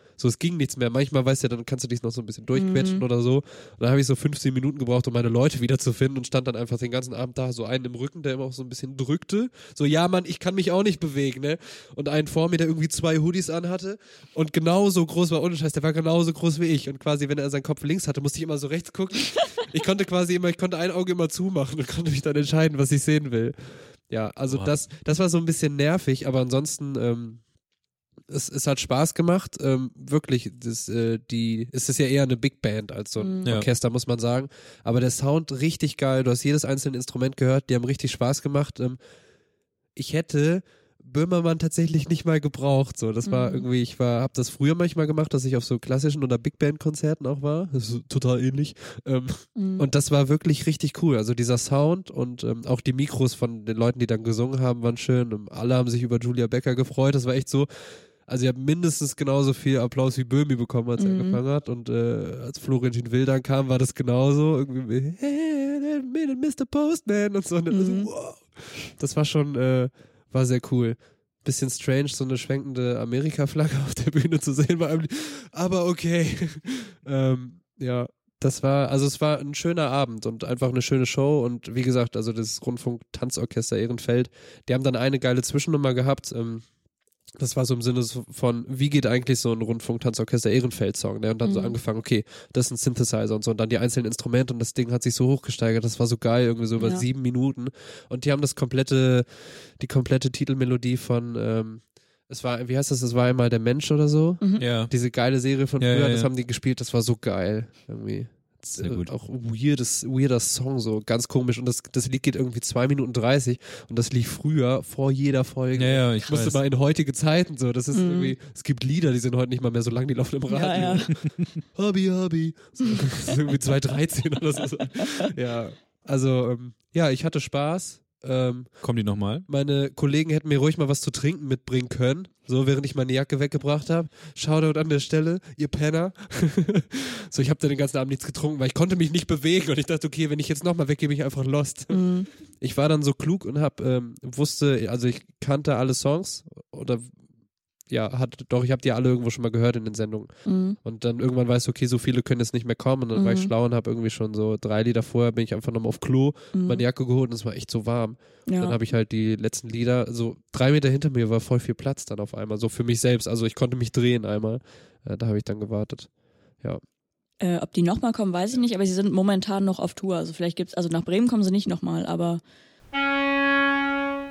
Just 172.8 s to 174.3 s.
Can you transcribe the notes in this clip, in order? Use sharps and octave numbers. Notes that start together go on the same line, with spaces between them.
C#4